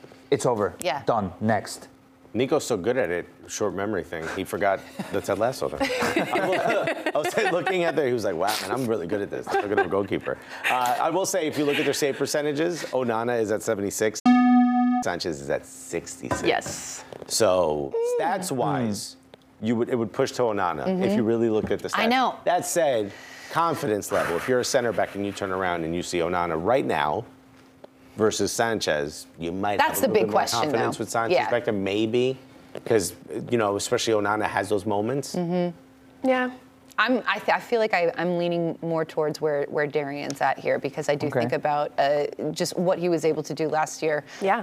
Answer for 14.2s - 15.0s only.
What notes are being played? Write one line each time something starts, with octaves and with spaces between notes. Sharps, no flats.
B3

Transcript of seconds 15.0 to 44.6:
Sanchez is at 66. Yes. So stats wise, you would it would push to Onana if you really look at the stats. I know. That said, confidence level. If you're a center back and you turn around and you see Onana right now versus Sanchez, you might That's have a the big bit more question, confidence though. with Sanchez Yeah. back there, maybe. Because you know, especially Onana has those moments. Yeah. I'm, I, th- I feel like I, I'm leaning more towards where, where Darian's at here because I do Okay. think about uh, just what he was able to do last year Yeah.